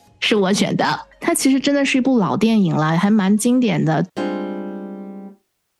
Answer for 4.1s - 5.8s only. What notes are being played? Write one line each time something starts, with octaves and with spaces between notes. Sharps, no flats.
G3 G#3 C4 D4 F4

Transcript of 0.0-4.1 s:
是我选的，它其实真的是一部老电影了，还蛮经典的。